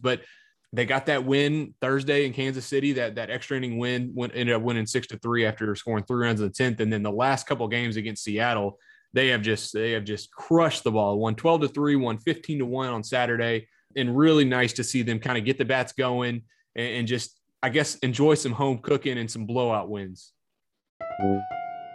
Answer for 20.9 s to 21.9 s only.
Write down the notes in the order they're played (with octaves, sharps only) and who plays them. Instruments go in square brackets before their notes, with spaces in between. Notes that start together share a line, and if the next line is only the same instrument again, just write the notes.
[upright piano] E5
F5
[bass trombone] G2 [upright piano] F#5
[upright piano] F5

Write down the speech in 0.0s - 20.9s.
But they got that win Thursday in Kansas City. That that extra inning win went, ended up winning six to three after scoring three runs in the tenth. And then the last couple games against Seattle, they have just they have just crushed the ball. One 12 to three, one 15 to one on Saturday, and really nice to see them kind of get the bats going and, and just I guess enjoy some home cooking and some blowout wins.